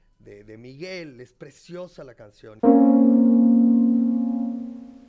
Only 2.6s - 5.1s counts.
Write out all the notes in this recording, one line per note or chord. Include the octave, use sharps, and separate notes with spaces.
A#3 C4 C#4